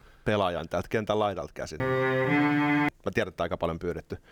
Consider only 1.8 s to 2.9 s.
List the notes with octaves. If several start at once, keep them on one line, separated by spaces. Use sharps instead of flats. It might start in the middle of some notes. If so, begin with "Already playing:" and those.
Already playing: C3
D3